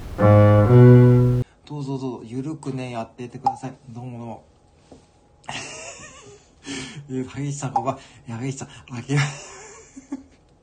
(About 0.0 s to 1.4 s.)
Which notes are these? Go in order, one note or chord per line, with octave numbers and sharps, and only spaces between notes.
G#2
B2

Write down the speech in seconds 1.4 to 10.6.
どうぞどうぞ、ゆるくね、やってってください。どうもどうも。えー、萩さんこんばんは。萩さん、あけ、 はい。